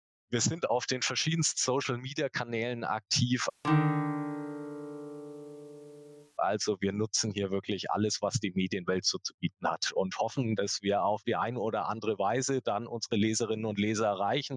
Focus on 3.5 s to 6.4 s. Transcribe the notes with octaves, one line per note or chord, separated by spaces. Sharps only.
D3 D#3